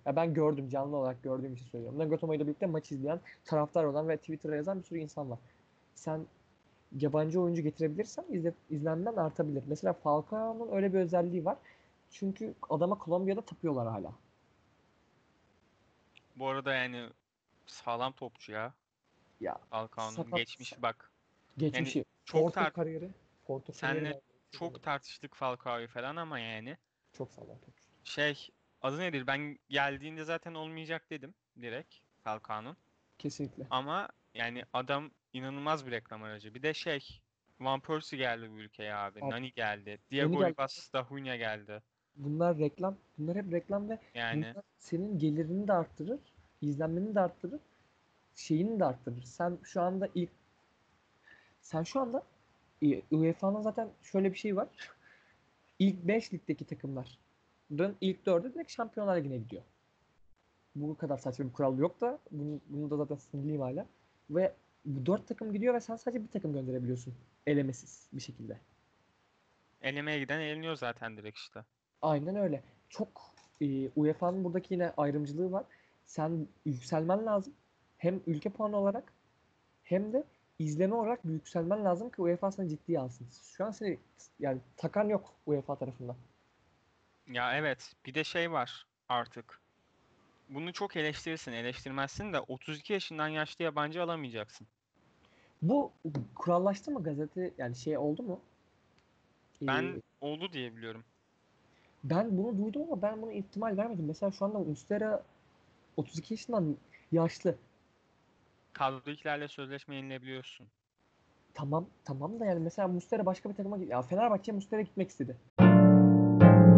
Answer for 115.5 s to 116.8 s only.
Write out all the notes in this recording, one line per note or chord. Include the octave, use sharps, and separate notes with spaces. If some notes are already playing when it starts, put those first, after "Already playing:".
A#2 F#3 A3 D4 F4
A2 F3 G#3 C4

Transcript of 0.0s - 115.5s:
Ya ben gördüm canlı olarak gördüğüm için söylüyorum. Nagatomo ile birlikte maç izleyen, taraftar olan ve Twitter'a yazan bir sürü insan var. Sen yabancı oyuncu getirebilirsen izle, izlenmen artabilir. Mesela Falcao'nun öyle bir özelliği var. Çünkü adama Kolombiya'da tapıyorlar hala. Bu arada yani sağlam topçu ya. Ya Falcao'nun geçmişi bak. geçmişi. çok Porto kariyeri. Senle. Çok tartıştık Falcao'yu falan ama yani çok sağlam topçu. şey adı nedir? Ben geldiğinde zaten olmayacak dedim direkt Falcao'nun. Kesinlikle. Ama yani adam inanılmaz bir reklam aracı. Bir de şey Van Persie geldi bu ülkeye abi. Abi, Nani geldi. Diego. Ribas da Hunya geldi. Bunlar reklam. Bunlar hep reklam ve Yani senin gelirini de arttırır, izlenmeni de arttırır, şeyini de arttırır. Sen şu anda ilk sen şu anda UEFA'nın zaten şöyle bir şey var. İlk 5 ligdeki takımların ilk 4'ü direkt Şampiyonlar Ligi'ne gidiyor. Bu kadar saçma bir kural yok da bunu, bunu da zaten sinirliyim hala. Ve bu 4 takım gidiyor ve sen sadece bir takım gönderebiliyorsun. Elemesiz bir şekilde. elemeye giden eleniyor zaten direkt işte. Aynen öyle. Çok e, UEFA'nın buradaki yine ayrımcılığı var. Sen yükselmen lazım. Hem ülke puanı olarak hem de izleme olarak yükselmen lazım ki UEFA seni ciddiye alsın. Şu an seni yani takan yok UEFA tarafından. Ya evet bir de şey var artık. Bunu çok eleştirirsin, eleştirmezsin de 32 yaşından yaşlı yabancı alamayacaksın. Bu kurallaştı mı gazete yani şey oldu mu? E, Ben oldu diye biliyorum. ben bunu duydum ama ben buna ihtimal vermedim. Mesela şu anda Mustera 32 yaşından yaşlı. Kadrodakilerle sözleşme yenilebiliyorsun. Tamam tamam da yani mesela Mustera başka bir takıma ya Fenerbahçe Mustera gitmek istedi.